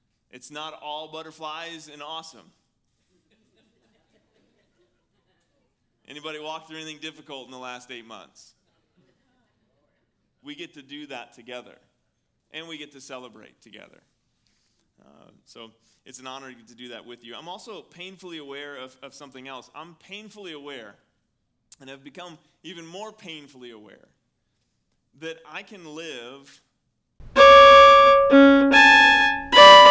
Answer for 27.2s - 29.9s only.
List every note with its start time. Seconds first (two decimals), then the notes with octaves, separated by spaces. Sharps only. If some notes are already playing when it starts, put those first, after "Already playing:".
27.36 C#5 D6
28.30 C#4
28.73 G#5 A5
29.53 D5 B5